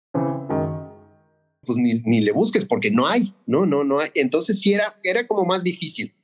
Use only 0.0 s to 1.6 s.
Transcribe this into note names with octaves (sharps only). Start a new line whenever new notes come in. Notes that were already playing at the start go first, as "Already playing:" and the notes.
C#3 E3 C4
F#2 D#3 G#3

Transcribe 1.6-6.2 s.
pues ni, ni, le busques porque no hay, no, no, no hay. Entonces sí era, era como más difícil,